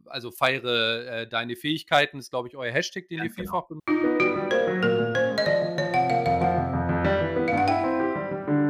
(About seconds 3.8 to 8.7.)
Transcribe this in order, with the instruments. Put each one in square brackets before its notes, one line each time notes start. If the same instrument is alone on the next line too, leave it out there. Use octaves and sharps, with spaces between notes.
[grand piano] D#4 [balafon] F4
[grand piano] B3
[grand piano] G3 [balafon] F#4
[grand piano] G3
[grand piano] A#3 [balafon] C5
[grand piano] F#3
[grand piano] A#2 [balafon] A#4
[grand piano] A#2
[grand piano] C#4 [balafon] C5
[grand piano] G#3
[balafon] D#5
[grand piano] F3 [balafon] D5
[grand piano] F3
[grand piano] F3 [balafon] C#5
[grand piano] C3 [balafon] F#5
[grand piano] A#3 [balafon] F5
[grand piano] F2 [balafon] F5
[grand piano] F3 [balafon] F#5
[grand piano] C3
F2
F2
G3
E3
B3
[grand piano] G2 [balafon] F5
[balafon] F#5
[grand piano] E4 [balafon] G5
[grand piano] C4
G4
G3
G3
D3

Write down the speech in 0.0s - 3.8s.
Also feiere äh, deine Fähigkeiten, ist, glaube ich, euer Hashtag, den ganz ihr vielfach genau.